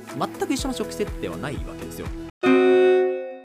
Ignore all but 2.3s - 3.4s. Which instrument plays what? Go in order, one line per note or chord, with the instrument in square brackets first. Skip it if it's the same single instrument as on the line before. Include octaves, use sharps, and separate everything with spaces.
[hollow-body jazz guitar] C4 D#5 [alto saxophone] F#4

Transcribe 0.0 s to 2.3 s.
全く一緒の初期設定はないわけですよ。